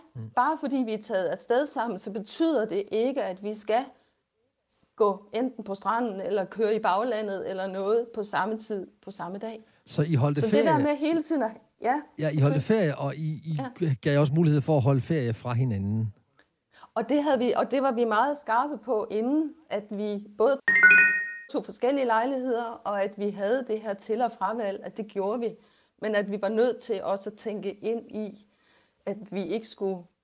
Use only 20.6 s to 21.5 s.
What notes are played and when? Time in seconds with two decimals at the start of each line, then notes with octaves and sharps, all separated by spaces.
20.68 A#6
20.75 C7
20.83 F#6
20.91 D#7
20.98 A#6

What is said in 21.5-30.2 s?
tog forskellige lejligheder, og at vi havde det her til- og fravalg, at det gjorde vi. Men at vi var nødt til også at tænke ind i, at vi ikke skulle,